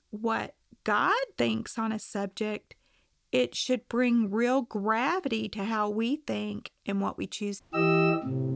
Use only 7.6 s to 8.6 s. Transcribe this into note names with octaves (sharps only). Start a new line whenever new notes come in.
E3 G4 D#5 E6
A2 C3